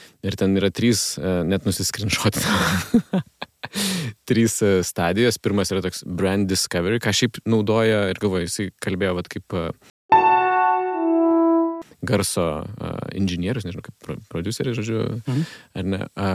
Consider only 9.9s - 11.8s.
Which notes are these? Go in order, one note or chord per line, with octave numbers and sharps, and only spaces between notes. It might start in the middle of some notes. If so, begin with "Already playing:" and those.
F#4 A5
E4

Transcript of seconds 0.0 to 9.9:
Ir ten yra trys, uh, net nusiskrinšotinę. trys e, stadijos. Pirmas yra toks brand discovery, ką šiaip naudoja ir galvoju, jisai kalbėjo vat, kaip e,